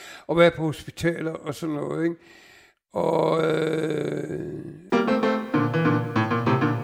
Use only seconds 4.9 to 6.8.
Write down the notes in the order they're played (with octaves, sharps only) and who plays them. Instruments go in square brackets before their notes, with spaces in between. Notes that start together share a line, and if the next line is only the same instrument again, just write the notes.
[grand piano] G3 A#3
A3 C4
A3 C4
A#2 D3
E3
A#2 D3
A2
A#2
A2 C3
A#2 D3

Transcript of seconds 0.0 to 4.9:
og været på hospitaler og sådan noget, ikke? Og, øh,